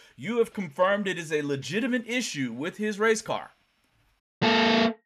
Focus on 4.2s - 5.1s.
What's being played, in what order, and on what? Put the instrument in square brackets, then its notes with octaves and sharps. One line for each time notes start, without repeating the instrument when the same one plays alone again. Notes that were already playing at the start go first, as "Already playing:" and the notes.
[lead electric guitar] A#3 A4